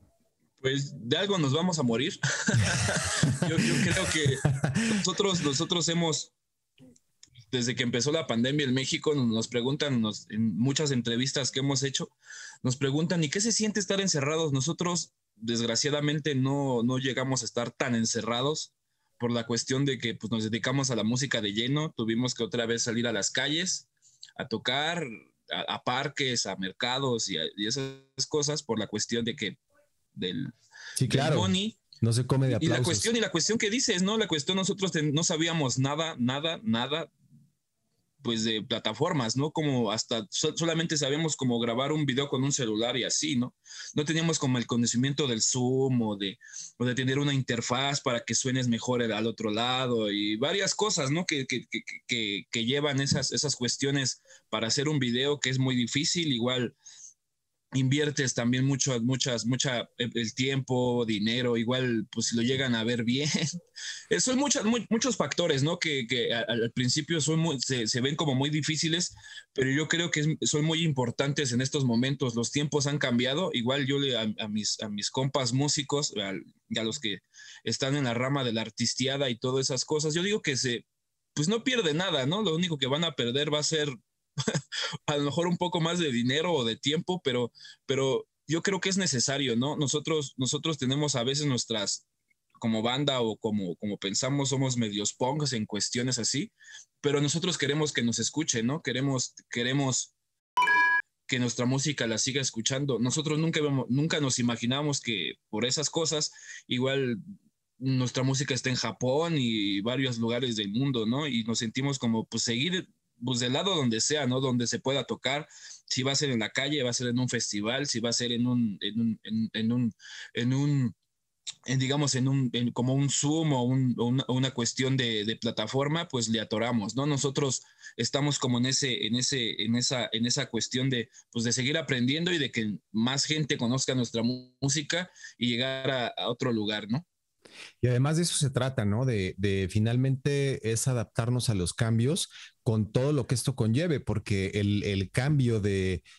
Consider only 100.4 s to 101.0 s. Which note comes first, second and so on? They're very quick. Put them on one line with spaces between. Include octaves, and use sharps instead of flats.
B5 D7 G#6